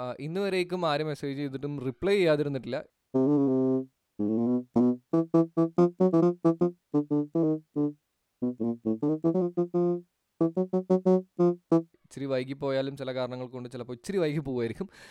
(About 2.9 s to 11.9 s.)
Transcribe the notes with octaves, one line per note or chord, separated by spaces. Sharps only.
C3
D3
C#3
C3
G#2
A2
A#2
B2
A#2
B2
E3
E3
E3
F3
F#3
E3
F3
E3
F3
D3
D3
E3
D#3
D3
B2
A2
A#2
A2
D3
D#3
E3
F#3
F3
F3
F3
E3
F#3
F#3
F#3
F#3
F3
E3